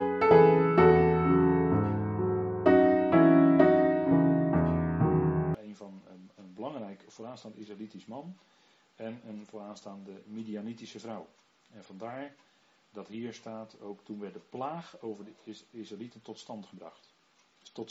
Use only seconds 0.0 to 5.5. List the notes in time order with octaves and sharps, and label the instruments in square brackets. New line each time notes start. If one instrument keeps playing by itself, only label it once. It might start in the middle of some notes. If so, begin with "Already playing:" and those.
Already playing: [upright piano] F#2 G#4 B4
A4
E3 G#4 B4
E2 F#4 A4
C#3 F#3
G#2
F#3
F#2 D#4 F#4
E3 C#4 E4
F#2 D#4 F#4
C#3 E3
E2
D#3 F#3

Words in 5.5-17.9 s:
een van een, een belangrijk vooraanstaand Israëlitisch man en een vooraanstaande Midianitische vrouw. En vandaar dat hier staat ook toen werd de plaag over de Israëlieten tot stand gebracht. Tot